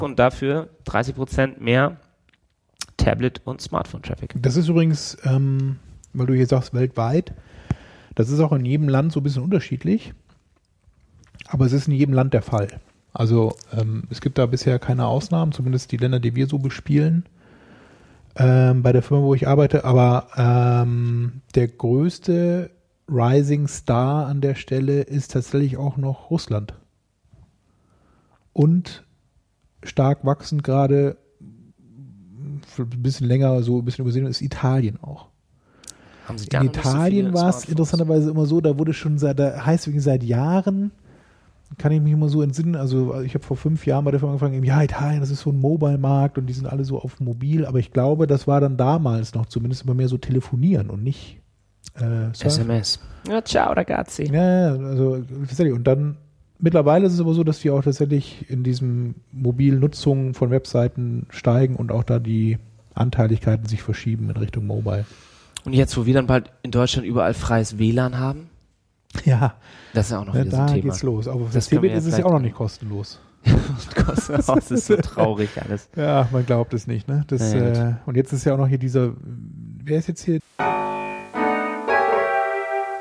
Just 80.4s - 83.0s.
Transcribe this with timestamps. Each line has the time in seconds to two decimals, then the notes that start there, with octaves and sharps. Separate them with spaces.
80.59 G#1 F#5 D#6
81.34 A3 B3 D4 D#4 F#5
81.88 G4 A#4 C#5 E5 G#5
82.08 A#4 C#5